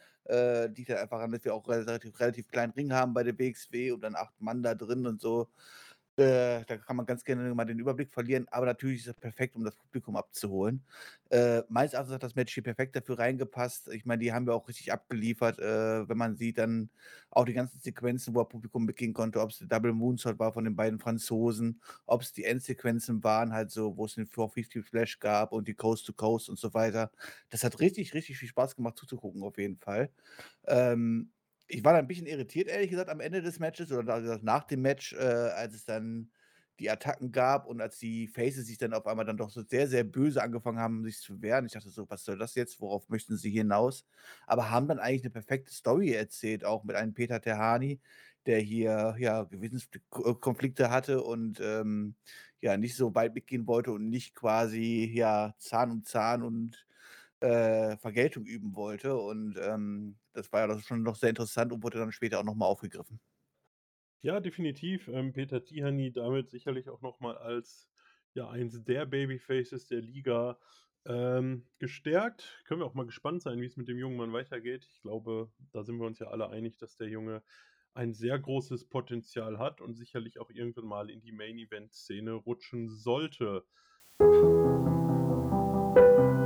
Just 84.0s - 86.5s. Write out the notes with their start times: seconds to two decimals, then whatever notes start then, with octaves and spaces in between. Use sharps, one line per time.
84.20 E2 G#4
84.43 E3
84.64 C3
84.86 E3
85.08 C3
85.30 E2
85.52 G3
85.74 G3
85.96 G3 B4
86.18 C3